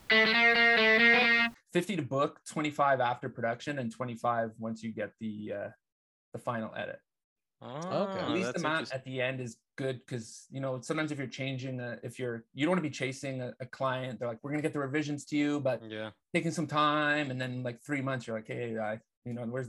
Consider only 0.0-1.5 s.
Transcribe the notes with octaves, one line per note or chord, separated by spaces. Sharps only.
A3
A3
A#3
A#3
A3
A#3
B3
A#3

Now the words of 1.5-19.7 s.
50 to book 25 after production and 25 once you get the uh the final edit. Oh, at least that's amount at the end is good because you know sometimes if you're changing a, if you're you don't want to be chasing a, a client they're like we're gonna get the revisions to you but Yeah. taking some time and then like three months you're like hey I you know where's